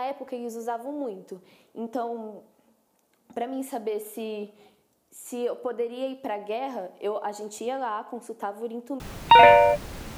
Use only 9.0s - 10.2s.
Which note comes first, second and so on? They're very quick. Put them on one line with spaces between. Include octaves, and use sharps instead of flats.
A#5 B4 F5 D5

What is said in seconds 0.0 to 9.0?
época, eles usavam muito. Então, para mim saber se se eu poderia ir para a guerra, eu, a gente ia lá, consultava o Urim